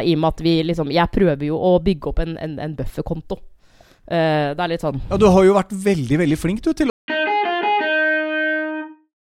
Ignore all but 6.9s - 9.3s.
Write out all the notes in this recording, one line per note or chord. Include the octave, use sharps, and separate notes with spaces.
D#4
G#4
F4
G#4
D#4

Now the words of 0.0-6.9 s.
I og med at vi liksom Jeg prøver jo å bygge opp en, en, en bufferkonto. Eh, det er litt sånn Ja, Du har jo vært veldig veldig flink du, til